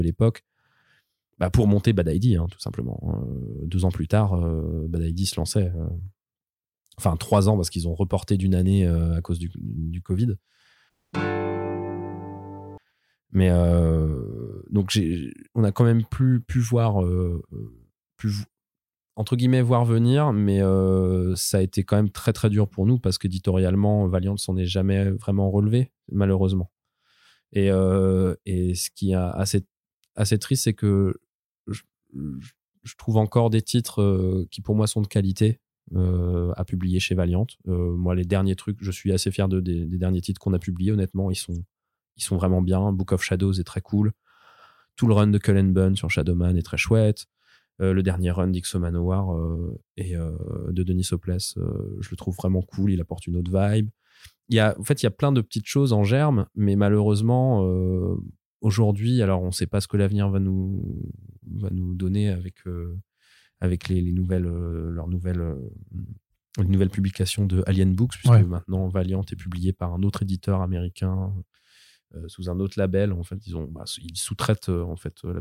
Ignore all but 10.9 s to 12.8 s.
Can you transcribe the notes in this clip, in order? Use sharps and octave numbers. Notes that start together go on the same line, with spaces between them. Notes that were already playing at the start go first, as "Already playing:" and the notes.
G2 D3 F3